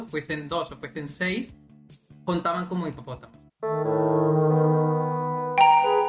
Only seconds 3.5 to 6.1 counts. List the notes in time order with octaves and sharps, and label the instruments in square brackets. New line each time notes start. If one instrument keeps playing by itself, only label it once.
[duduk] D#3 [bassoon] A3
[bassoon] A2
B3
[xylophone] G5 A#5
[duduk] G#4 [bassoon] B4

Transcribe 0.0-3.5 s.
fuesen dos o fuesen seis, contaban como hipopótamos.